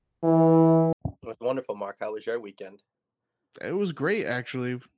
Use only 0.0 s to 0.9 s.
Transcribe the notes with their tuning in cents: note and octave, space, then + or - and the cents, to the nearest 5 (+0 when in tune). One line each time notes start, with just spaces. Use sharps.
E3 -20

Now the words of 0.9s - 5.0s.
It was wonderful, Marc. How was your weekend? It was great, actually.